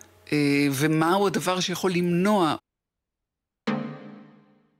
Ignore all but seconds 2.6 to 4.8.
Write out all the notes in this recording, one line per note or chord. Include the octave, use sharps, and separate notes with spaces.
D3 D#3 G#3 A#3 C4